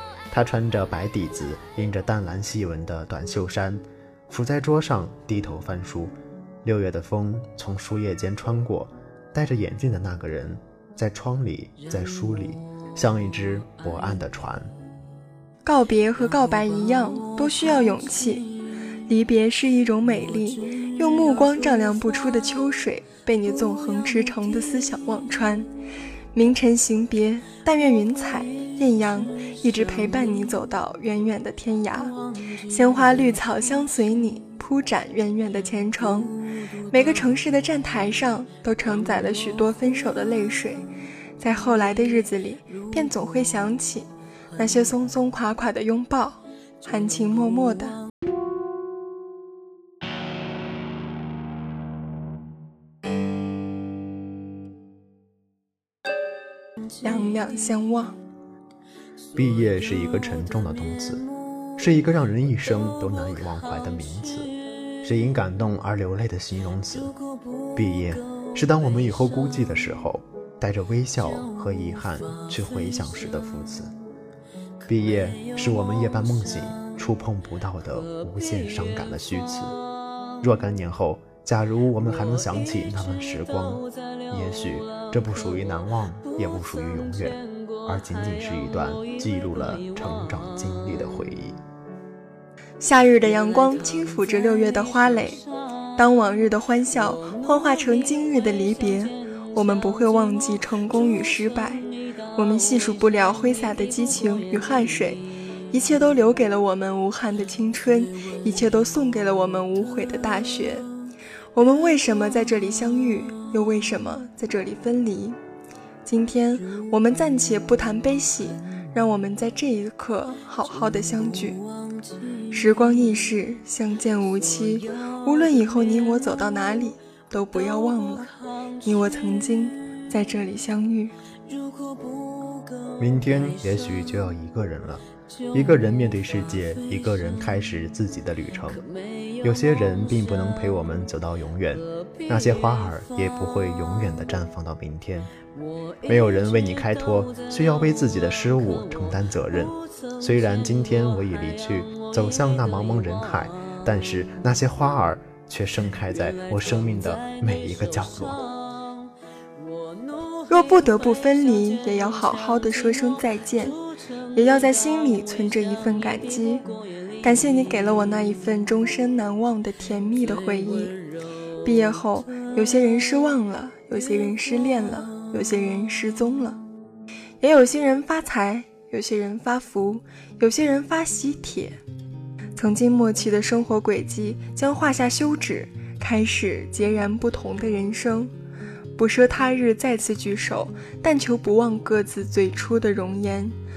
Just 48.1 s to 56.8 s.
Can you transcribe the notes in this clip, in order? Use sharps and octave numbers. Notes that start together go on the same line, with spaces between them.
F4 F#4
D#2 F#3
G2 D3 G3
G4 G#4 C#5 D5 G6 E7